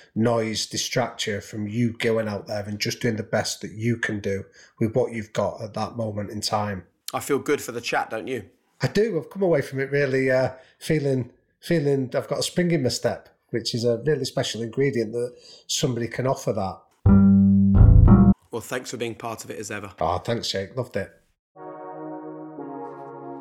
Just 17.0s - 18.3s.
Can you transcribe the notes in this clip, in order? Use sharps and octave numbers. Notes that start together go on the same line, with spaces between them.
G2 G3
E1 A1
C#2 A#2 F#3 G3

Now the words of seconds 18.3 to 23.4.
Well, thanks for being part of it as ever. Oh, thanks, Jake. Loved it.